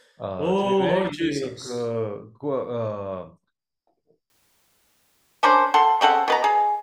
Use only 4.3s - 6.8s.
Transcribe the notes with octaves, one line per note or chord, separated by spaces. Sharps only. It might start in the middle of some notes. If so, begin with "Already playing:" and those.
C#4 D4 A#4 C5
A4 F#5 C6
C#3 C4 A4 F#5
B2 B4 A#5
G#4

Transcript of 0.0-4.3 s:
어, 오, 주님의 Lord 이 Jesus. 그 구, 어,